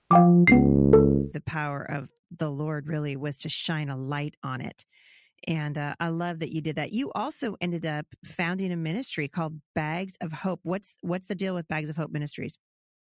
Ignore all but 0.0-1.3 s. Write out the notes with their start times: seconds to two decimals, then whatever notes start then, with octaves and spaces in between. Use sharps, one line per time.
0.11 F3 F5 G5 D6
0.47 C#2 B3 C7
0.93 A4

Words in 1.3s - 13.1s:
the power of the Lord really was to shine a light on it. And uh, I love that you did that. You also ended up founding a ministry called Bags of Hope. What's what's the deal with Bags of Hope Ministries?